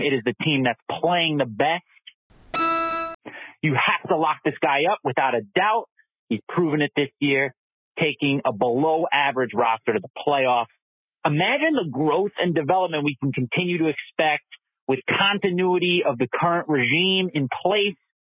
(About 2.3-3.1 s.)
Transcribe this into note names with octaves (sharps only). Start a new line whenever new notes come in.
E4 E6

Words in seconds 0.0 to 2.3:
It is the team that's playing the best.